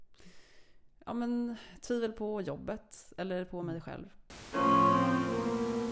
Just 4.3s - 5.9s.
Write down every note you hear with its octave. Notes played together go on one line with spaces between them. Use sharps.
A2 F3 C#4
C4
B2 A#3